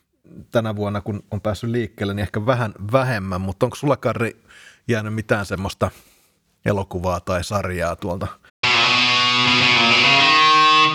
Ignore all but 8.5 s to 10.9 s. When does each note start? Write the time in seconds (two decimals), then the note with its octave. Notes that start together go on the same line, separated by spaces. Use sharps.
8.64 B2
8.74 A#2
8.83 B2
9.48 B2
9.62 B2
9.77 A#2
9.90 B2
10.04 C#3
10.19 D#3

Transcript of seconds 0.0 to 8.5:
tänä vuonna, kun on päässyt liikkeelle, niin ehkä vähän vähemmän, mutta onko sulla Karri jäänyt mitään semmoista elokuvaa tai sarjaa tuolta